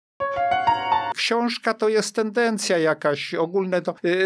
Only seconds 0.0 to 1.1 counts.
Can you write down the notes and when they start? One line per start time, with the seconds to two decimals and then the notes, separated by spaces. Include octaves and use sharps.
0.20 C#5
0.36 F5
0.51 F#5
0.67 A#5
0.92 A5